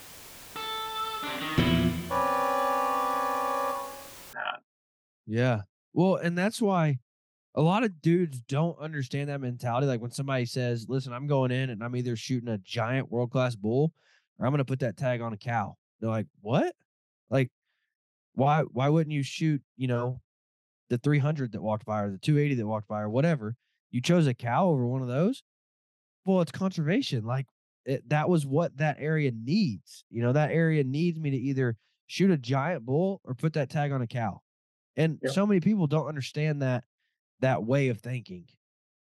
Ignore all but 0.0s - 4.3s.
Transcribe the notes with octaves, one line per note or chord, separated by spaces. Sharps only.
A4
C3 D4
D#3
E2 A#2 F3 E4
C4 C#4 B4 C#5 D5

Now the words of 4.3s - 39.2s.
had. Yeah. Well, and that's why a lot of dudes don't understand that mentality. Like when somebody says, listen, I'm going in and I'm either shooting a giant world class bull or I'm going to put that tag on a cow. They're like, what? Like, why why wouldn't you shoot, you know, the 300 that walked by or the 280 that walked by or whatever? You chose a cow over one of those? Well, it's conservation. Like it, that was what that area needs. You know, that area needs me to either shoot a giant bull or put that tag on a cow. And Yeah. so many people don't understand that that way of thinking.